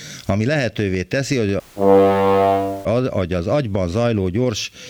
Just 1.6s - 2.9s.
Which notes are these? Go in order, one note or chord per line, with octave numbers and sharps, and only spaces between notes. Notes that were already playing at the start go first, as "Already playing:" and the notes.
G2